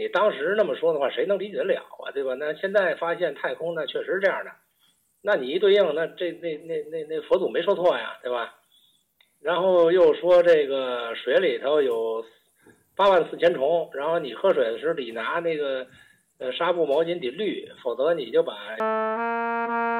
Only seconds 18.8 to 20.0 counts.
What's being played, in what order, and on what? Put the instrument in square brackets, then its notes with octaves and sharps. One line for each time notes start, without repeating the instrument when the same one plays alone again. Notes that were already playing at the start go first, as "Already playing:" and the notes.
Already playing: [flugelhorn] A3
A#3
A#3